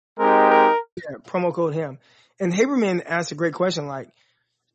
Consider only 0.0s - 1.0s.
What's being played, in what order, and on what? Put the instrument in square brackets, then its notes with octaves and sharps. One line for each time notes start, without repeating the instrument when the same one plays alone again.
[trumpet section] G#3 C4 D#4 G4 A#4
A#4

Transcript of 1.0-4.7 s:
Yeah, promo code ham. And Haberman asked a great question like,